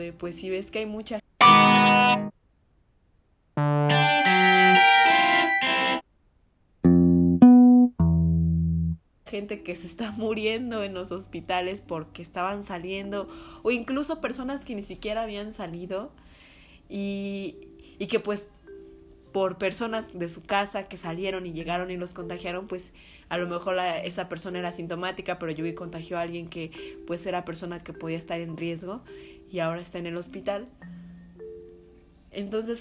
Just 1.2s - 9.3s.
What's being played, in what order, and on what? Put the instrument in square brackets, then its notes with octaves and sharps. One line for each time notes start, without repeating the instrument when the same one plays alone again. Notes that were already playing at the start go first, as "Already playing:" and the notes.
[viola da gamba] B2 D#3 G#3 [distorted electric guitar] F#5 B5 [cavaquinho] D6
[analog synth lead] D3
[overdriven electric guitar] D4 [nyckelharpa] G5
[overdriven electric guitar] F#3 [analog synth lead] B6
[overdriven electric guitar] A#4
E4 F4
C4 E4
[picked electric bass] F2
B3
E2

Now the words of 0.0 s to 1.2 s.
de, pues si ves que hay mucha